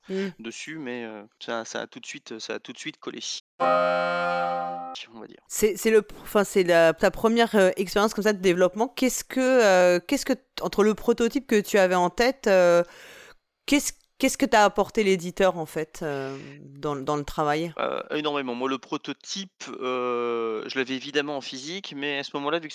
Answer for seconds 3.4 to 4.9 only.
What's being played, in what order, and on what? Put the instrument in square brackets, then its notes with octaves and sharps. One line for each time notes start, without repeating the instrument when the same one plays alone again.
[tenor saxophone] F3 [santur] C4 D#5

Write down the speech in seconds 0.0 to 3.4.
mmh. dessus, mais ça ça a tout de suite ça a tout de suite collé,